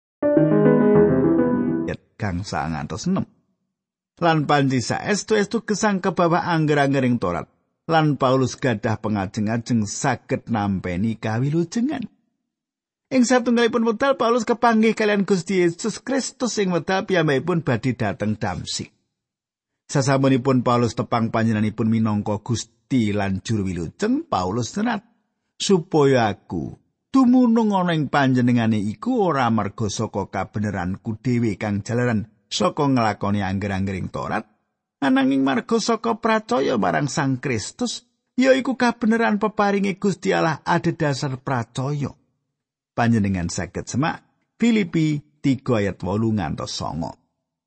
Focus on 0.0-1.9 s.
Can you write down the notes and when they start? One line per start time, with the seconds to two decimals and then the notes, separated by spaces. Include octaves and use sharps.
0.22 D4
0.37 D#3
0.51 G#3
0.65 B3
0.80 G#3
0.95 E2
1.09 C3
1.24 E3
1.38 B3
1.53 G2
1.67 E3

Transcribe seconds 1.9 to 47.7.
ayat kang 9 lan panji saestu-estu kesang kebawa angger-anggering Torat. Lan Paulus gadah pengajeng-ajeng saged nampeni kawilujengan. Ing satunggalipun wekdal Paulus kepanggih kalian Gusti Yesus Kristus ing wekdal piyambakipun badhe dhateng Damsik. Sasampunipun Paulus tepang panjenenganipun minangka Gusti lan juru wilujeng Paulus senat supaya aku dumunung ana ing panjenengane iku ora merga saka kabeneranku dhewe kang jalaran saka nglakoni angger-anggering Torat ananging marga saka pracaya marang Sang Kristus yaiku kabeneran peparinge Gusti Allah adhedhasar pracaya. Panjenengan saged semak Filipi 3 ayat 8 ngantos 9